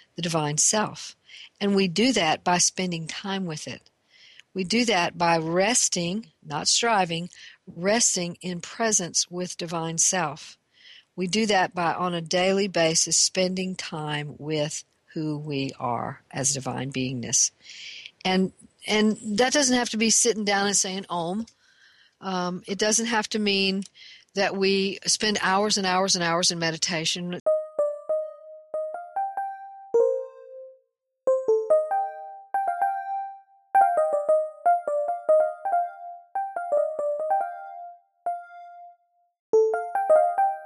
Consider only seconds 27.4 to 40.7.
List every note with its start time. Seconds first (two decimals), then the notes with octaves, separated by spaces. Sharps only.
27.46 D#5
27.79 D5
28.09 D#5
28.74 D#5
28.94 F5
29.16 G5
29.37 G5
29.94 A#4
30.00 C5
31.27 C5
31.48 A4
31.70 D#5
31.91 G5
32.54 G5
32.68 F5
32.82 G5
33.75 G5
33.81 F5
33.97 D#5
34.13 D5
34.29 D#5
34.66 F5
34.88 D5
35.08 F5
35.29 D#5
35.40 F5
35.65 G5
35.72 F5
36.35 G5
36.56 F5
36.72 D5
36.77 D#5
36.99 D5
37.20 D#5
37.30 G5
37.41 F5
38.26 F5
39.53 A4
39.74 F5
39.95 G5
40.10 D#5
40.16 F5
40.38 G5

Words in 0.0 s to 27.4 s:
the divine self. And we do that by spending time with it. We do that by resting, not striving, resting in presence with divine self. We do that by, on a daily basis, spending time with who we are as divine beingness. And and that doesn't have to be sitting down and saying om. Um, it doesn't have to mean that we spend hours and hours and hours in meditation.